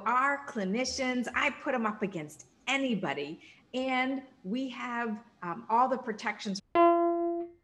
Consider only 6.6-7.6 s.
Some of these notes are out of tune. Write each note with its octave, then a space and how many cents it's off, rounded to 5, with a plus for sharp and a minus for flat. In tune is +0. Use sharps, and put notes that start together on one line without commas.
F4 -40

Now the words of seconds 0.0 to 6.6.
our clinicians, I put them up against anybody. And we have um, all the protections